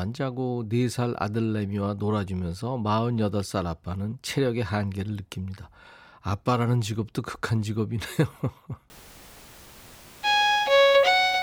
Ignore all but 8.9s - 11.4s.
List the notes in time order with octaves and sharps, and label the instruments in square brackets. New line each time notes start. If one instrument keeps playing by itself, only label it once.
[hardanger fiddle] G#5
C#5
F#5